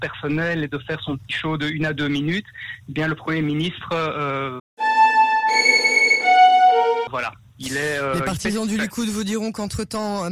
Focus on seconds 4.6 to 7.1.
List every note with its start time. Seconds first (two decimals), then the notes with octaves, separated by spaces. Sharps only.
4.81 A5
5.50 C#7
6.26 F#5
6.74 A#4